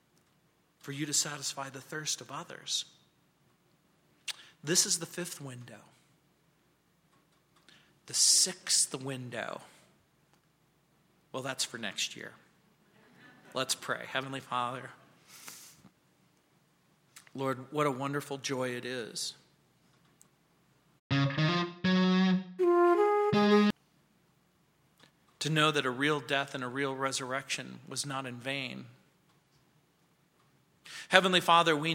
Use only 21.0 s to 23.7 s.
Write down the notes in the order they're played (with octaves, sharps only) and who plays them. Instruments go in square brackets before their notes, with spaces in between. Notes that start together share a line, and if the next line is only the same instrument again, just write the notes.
[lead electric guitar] C#3
D#3
F3
F#3
[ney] F#4
F4
G#4
[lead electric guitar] G#3 [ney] G#4
[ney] G#4